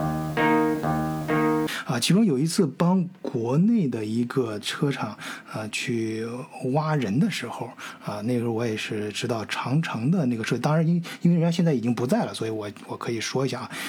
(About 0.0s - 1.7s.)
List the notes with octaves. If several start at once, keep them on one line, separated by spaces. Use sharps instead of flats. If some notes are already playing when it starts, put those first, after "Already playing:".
Already playing: D#2
D#3 A#3 D#4
D#2
D#3 A#3 D#4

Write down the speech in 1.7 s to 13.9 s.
啊。其中有一次帮国内的一个车厂啊去挖人的时候啊，那个时候我也是知道长城的那个设计，当然因因为人家现在已经不在了，所以我我可以说一下啊，